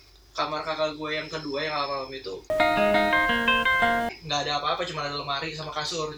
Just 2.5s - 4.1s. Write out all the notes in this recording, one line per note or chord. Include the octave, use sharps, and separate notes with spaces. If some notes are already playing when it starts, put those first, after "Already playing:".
Already playing: D#5
D#4 F5
G#3 D#5
D#4 F5
C5
A#3
C5
C5
A#3 F5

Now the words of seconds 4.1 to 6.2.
nggak ada apa-apa, cuma ada lemari sama kasur.